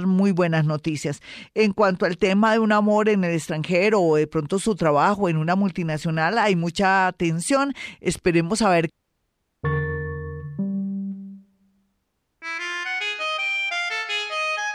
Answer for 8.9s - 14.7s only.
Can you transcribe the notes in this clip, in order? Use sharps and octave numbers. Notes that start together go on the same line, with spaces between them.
E2 D3 A#4 C#6 A6
G3
E4
F4
F#5
G#4
D#5
G5
F5
A4
G#4
D#5
G#5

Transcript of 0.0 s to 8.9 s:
dar muy buenas noticias. En cuanto al tema de un amor en el extranjero o de pronto su trabajo en una multinacional, hay mucha tensión. Esperemos a ver